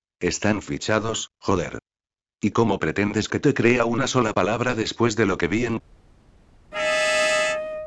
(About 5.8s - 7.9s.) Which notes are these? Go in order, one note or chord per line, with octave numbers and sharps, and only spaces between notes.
G#4 A4 D#5 E5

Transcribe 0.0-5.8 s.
Están fichados, joder. ¿Y cómo pretendes que te crea una sola palabra después de lo que vi en